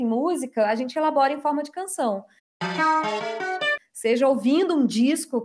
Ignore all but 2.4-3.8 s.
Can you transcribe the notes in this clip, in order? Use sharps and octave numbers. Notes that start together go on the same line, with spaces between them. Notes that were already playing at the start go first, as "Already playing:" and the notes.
F3
D#4
G#3
A3
F#4
D5